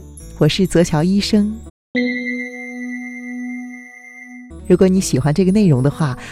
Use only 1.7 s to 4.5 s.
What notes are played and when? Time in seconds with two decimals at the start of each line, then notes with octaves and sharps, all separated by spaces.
1.95 B3 B6 C7